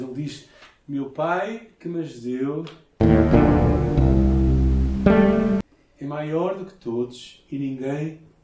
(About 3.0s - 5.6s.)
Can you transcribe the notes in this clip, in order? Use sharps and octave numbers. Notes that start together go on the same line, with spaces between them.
D#2 A2
D#1 B1 A#2 D3
C2
G3 A3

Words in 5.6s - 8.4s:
é maior do que todos e ninguém